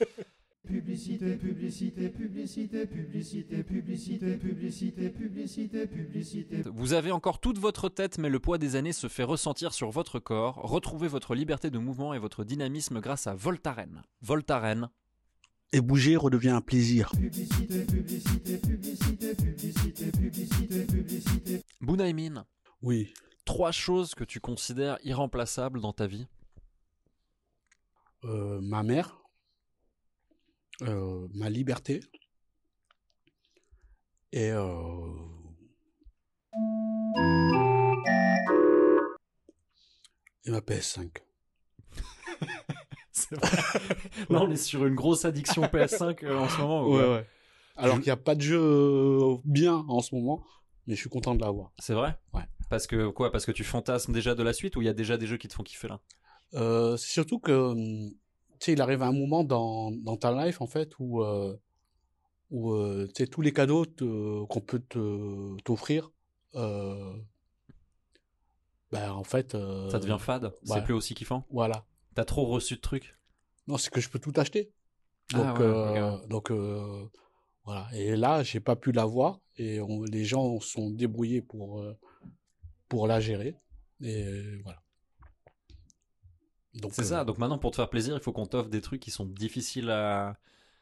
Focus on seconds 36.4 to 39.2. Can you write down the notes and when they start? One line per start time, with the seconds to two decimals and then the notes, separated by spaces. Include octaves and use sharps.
36.55 A3
37.16 F2 E3 E4 A#5 G#6
37.53 B2 G4 G5 A5
38.06 F#3 A#3 E5 G5 A6 A#6
38.48 D#4 F4 F#4 G#4 B4 C#5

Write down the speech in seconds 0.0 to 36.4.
Publicité, publicité, publicité, publicité, publicité, publicité, publicité, publicité. Vous avez encore toute votre tête, mais le poids des années se fait ressentir sur votre corps. Retrouvez votre liberté de mouvement et votre dynamisme grâce à Voltaren. Voltaren. Et bouger redevient un plaisir. Publicité, publicité, publicité, publicité, publicité, publicité. Bunaimin. Oui. Trois choses que tu considères irremplaçables dans ta vie. Euh, ma mère, euh, ma liberté et, euh,